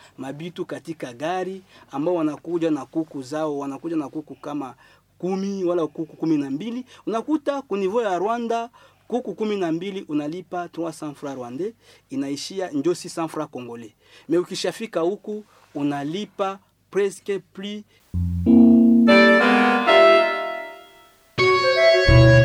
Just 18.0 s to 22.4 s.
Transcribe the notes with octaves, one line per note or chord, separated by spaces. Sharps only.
F2
A#3 C4 E4
G3 A4 D5
G#3 A#3 B3
D#4 F4 G4 D5 E5 E6
F#4 C#5
C5
E5
F#4
D2 B2 E4